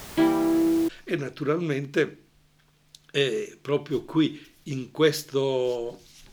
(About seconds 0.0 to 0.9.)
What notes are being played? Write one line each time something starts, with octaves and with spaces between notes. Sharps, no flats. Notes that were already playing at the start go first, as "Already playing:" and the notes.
E3 G3 A#3 E4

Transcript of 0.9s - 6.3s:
E naturalmente è proprio qui, in questo